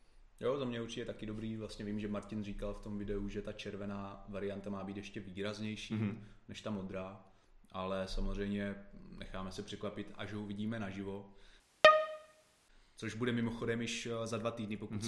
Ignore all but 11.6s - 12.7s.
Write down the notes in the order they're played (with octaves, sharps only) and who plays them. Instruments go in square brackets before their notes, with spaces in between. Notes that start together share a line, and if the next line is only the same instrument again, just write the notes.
[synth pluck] D#5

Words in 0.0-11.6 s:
Jo, to mě určitě taky dobrý. Vlastně vím, že Martin říkal v tom videu, že ta červená varianta má být ještě výraznější Mhm. mm-hmm. než ta modrá. Ale samozřejmě necháme se překvapit, až ho uvidíme naživo.